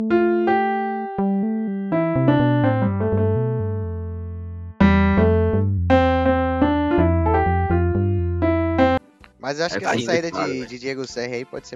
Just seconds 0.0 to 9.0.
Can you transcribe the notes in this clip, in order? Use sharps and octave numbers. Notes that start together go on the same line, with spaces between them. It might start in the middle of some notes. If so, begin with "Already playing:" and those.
Already playing: A3
F4
G4
G3
A3
G3
E3 E4
C3
D4
B2
A2 C4
G3
G2
A3
G2
A3
B2
G2
F2
E2 G3
F2 A3
G2
F2
C4
E2
C4
D4
F4
F2 E4
E2 A4
G4
F2
F2 F4
G2
F2
E4
C4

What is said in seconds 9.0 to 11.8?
Mas eu acho é, que tá essa saída de, de, Diego Serra aí pode ser